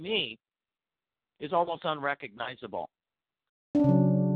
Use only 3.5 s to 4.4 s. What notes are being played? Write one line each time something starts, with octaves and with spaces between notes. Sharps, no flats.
C#3 F#3 C#4 D4